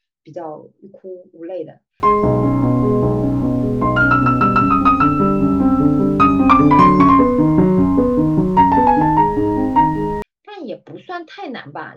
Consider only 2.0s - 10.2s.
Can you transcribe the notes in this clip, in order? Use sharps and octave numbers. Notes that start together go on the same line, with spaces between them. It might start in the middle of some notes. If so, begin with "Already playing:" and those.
G#3 C6
B1
C#4
B2
G#3
B1
C#4
B2
G#3
B1 C6
F6
C#4
E6
B2 E6
G3 E6
E6
F#2
D#6
C4
D#6
D3 E6
G3
F#2
C4
D3
G3
F#2 D#6
C4
D6
D3
B5
F#3 C6
F#2 C#6
C6
B3
D#3
F#3
F#2
B3
D#3
F#3
F#2 A#5
A5
B3
G#5
D#3 A5
G#3 A#5
G#2
C4
D#3 A#5
G#3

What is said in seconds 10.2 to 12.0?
但也不算太难吧。